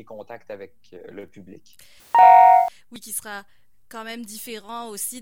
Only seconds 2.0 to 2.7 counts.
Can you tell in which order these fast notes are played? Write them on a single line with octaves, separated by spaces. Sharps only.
A#5 F#5 F5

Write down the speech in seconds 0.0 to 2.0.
contact avec le public.